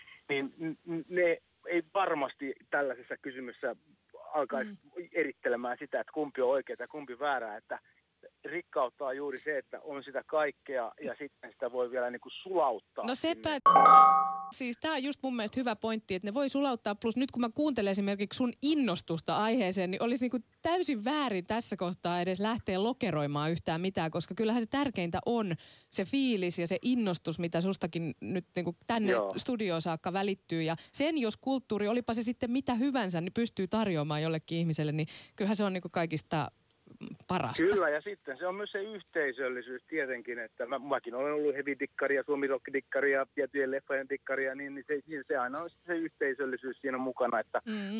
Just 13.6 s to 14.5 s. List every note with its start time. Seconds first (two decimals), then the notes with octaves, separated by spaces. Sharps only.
13.66 C#6
13.76 G5
13.85 D#6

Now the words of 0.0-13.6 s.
niin ne ei varmasti tällaisessa kysymyksessä alkaisi mm. erittelemään sitä, että kumpi on oikeaa ja kumpi väärää, että rikkauttaa juuri se, että on sitä kaikkea ja sitten sitä voi vielä niin kuin sulauttaa. No sepä sinne.